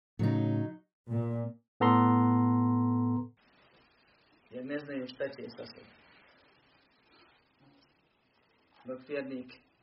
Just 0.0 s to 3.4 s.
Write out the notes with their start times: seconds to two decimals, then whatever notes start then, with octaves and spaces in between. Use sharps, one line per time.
0.19 A2 C#3 F#3 D#4
1.08 A#2
1.80 A2 B3 A4 A#5 C6